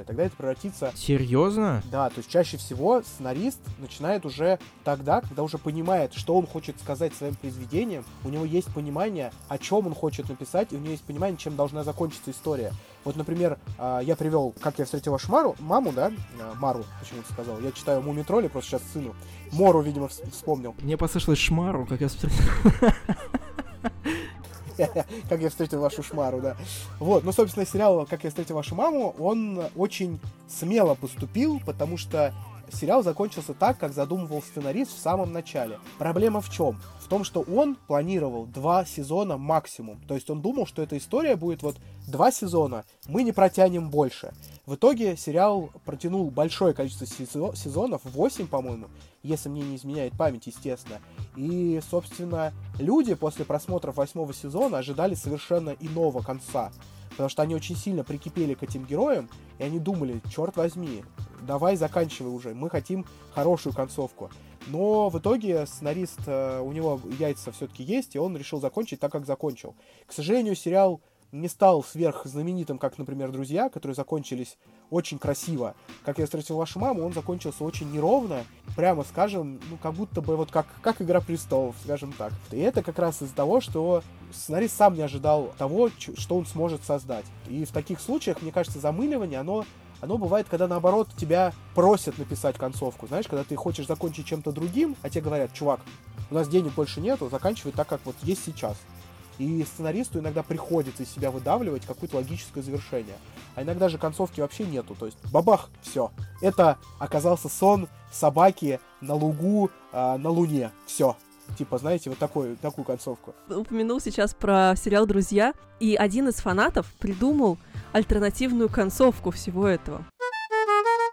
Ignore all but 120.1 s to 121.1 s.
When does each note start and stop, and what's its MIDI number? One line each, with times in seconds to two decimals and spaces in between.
120.21 120.28 71
120.32 120.45 81
120.51 120.63 69
120.68 120.79 68
120.85 120.95 70
120.98 121.06 70